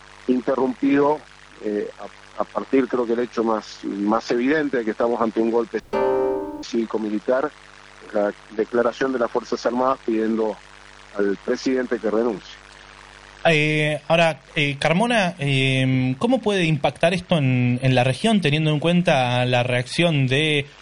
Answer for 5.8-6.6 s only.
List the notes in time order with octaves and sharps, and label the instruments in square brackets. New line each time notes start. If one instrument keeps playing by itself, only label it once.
[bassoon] C3 [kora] D4 D#4 D5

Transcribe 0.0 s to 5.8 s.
interrumpido eh, a, partir, creo que el hecho más, más evidente de que estamos ante un golpe